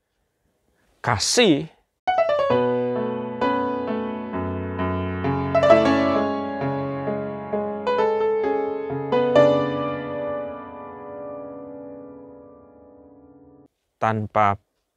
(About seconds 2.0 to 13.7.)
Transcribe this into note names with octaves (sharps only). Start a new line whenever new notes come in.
F#5
E5
D5
C#5
B2 B3 B4
A3
B3 C#4 B4
A3
F#2
F#2
C#3
E5
D5
A3 E4 E5
C#4 C#5
G#3
C#3
G#3
G#3
B4
G#3 A4
A4
C#4 G#4
C#3
B3 B4
C#3 D4 D5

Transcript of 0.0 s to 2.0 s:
Kasih